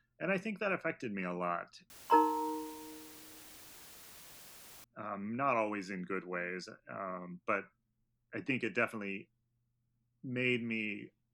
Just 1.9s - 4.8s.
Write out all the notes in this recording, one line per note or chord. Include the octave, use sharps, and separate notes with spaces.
D#4 A#4 A#5 C6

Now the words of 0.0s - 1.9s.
and I think that affected me a lot.